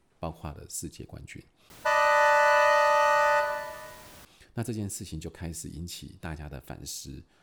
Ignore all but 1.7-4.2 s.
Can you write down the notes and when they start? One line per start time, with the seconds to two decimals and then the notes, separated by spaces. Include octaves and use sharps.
1.85 D5 D#5 A5 B5 F#6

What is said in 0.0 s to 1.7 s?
包括了世界冠军。